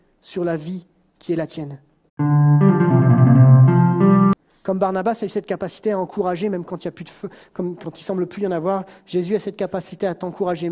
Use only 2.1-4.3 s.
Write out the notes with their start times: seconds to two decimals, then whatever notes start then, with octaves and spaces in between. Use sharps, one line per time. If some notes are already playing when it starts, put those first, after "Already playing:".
2.19 D3
2.61 G3
2.68 F3
2.80 F3
2.90 C3
3.02 C3
3.10 A#2
3.18 C3
3.27 A#2
3.35 C3
3.68 F3
4.00 G3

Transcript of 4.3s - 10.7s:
Comme Barnabas a eu cette capacité à encourager, même quand il y a plus de feu, comme quand il semble plus y en avoir, Jésus a cette capacité à t'encourager,